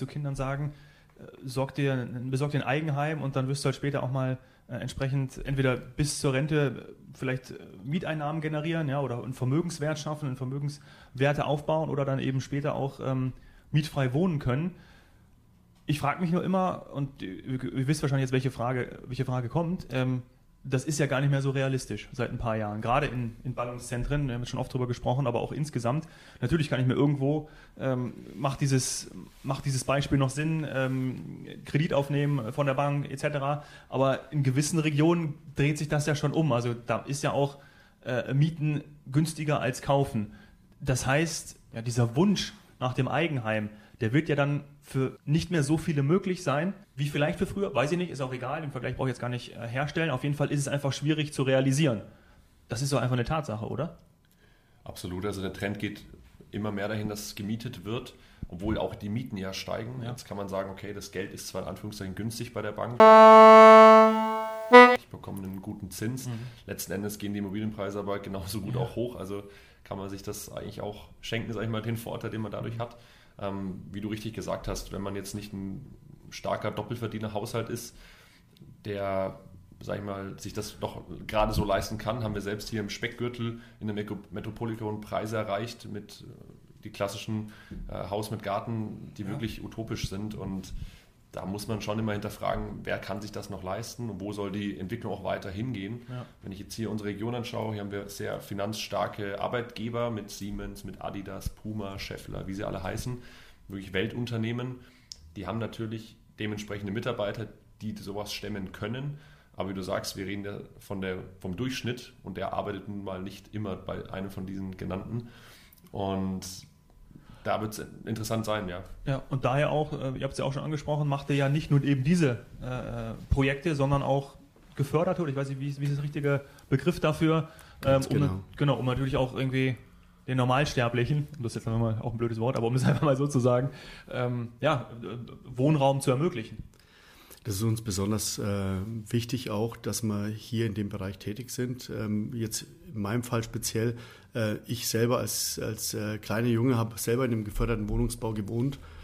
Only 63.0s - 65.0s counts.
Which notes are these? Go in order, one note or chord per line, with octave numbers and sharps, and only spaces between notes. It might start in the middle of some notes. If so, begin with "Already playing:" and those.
Already playing: A3
B3